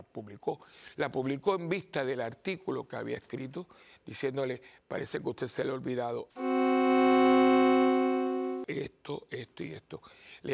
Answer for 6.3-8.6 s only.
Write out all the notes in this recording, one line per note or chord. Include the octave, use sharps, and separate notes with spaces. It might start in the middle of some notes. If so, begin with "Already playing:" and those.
C4 F#4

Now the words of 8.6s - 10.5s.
esto, esto y esto. Le